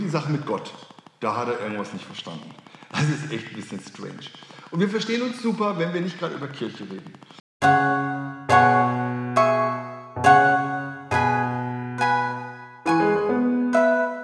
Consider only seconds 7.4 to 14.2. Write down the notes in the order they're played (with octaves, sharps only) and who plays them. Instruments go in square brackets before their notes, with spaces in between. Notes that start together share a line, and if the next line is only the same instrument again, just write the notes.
[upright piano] C#3 [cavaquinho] G#4 C#5 F#5 C#6
[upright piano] B2 [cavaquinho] G#4 C#5 F#5 C#6
[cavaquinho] G#4 E5 C#6
[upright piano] B2
[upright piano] C#3 [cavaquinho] G#4 C#5 F#5 C#6
[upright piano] B2 [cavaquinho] G#4 B4 G#5 B5
[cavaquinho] B4 G#5 B5
[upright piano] E3 [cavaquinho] B4 G#5 C#6
[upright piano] G#3
G#3
B3
[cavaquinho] B4 E5 B5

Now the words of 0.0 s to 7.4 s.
die Sache mit Gott, da hat er irgendwas nicht verstanden. Das ist echt ein bisschen strange. Und wir verstehen uns super, wenn wir nicht gerade über Kirche reden.